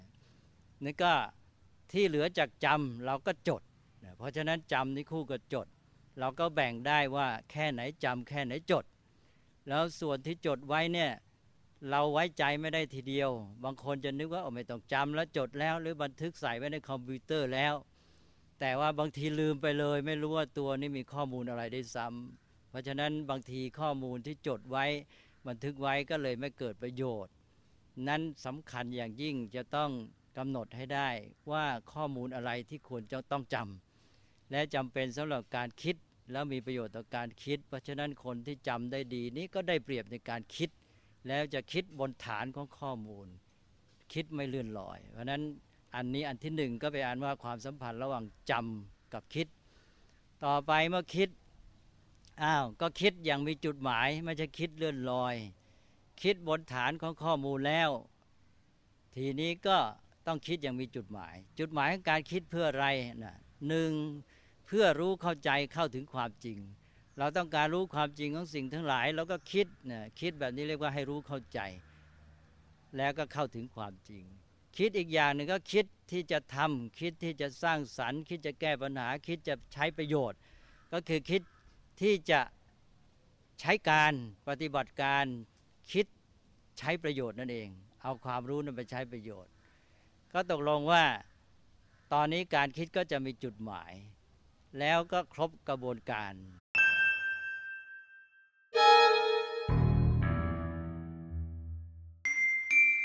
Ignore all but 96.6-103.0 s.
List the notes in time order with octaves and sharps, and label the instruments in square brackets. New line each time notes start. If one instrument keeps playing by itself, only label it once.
[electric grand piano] G6 E7
[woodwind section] A4 A#4 [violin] D#5 G#5
[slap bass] D#1
E2
[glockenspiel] C7
D7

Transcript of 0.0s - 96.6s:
นี่ก็ที่เหลือจากจำเราก็จดเพราะฉะนั้นจำนี่คู่กับจดเราก็แบ่งได้ว่าแค่ไหนจำแค่ไหนจดแล้วส่วนที่จดไว้เนี่ยเราไว้ใจไม่ได้ทีเดียวบางคนจะนึกว่าโอ้ไม่ต้องจำแล้วจดแล้ว หรือบันทึกใส่ไว้ในคอมพิวเตอร์แล้วแต่ว่าบางทีลืมไปเลย ไม่รู้ว่าตัวนี้มีข้อมูลอะไรได้ซ้ำเพราะฉะนั้นบางทีข้อมูลที่จดไว้บันทึกไว้ก็เลยไม่เกิดประโยชน์นั้นสำคัญอย่างยิ่งจะต้องกำหนดให้ได้ว่าข้อมูลอะไรที่ควรจะต้องจำและจำเป็นสำหรับการคิดแล้วมีประโยชน์ต่อการคิด เพราะฉะนั้นคนที่จำได้ดีนี้ก็ได้เปรียบในการคิดแล้วจะคิดบนฐานของข้อมูลคิดไม่เลื่อนลอย เพราะนั้นอันนี้อันที่หนึ่งก็ไปอ่านว่าความสัมพันธ์ระหว่างจำกับคิดต่อไปเมื่อคิดอ้าวก็คิดอย่างมีจุดหมายไม่ใช่คิดเลื่อนลอยคิดบนฐานของข้อมูลแล้วทีนี้ก็ต้องคิดอย่างมีจุดหมาย จุดหมายของการคิดเพื่ออะไรนะหนึ่งเพื่อรู้เข้าใจเข้าถึงความจริงเราต้องการรู้ความจริงของสิ่งทั้งหลายเราก็คิดนะคิดแบบนี้เรียกว่าให้รู้เข้าใจแล้วก็เข้าถึงความจริงคิดอีกอย่างหนึ่งก็คิดที่จะทำคิดที่จะสร้างสรรค์ คิดจะแก้ปัญหา คิดจะใช้ประโยชน์ก็คือคิดที่จะใช้การปฏิบัติการคิดใช้ประโยชน์นั่นเองเอาความรู้นั้นไปใช้ประโยชน์ก็ตกลงว่าตอนนี้การคิดก็จะมีจุดหมายแล้วก็ครบกระบวนการ